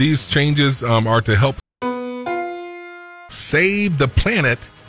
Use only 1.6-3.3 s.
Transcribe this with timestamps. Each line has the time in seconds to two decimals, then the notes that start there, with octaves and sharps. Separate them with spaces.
1.82 B3
2.26 F4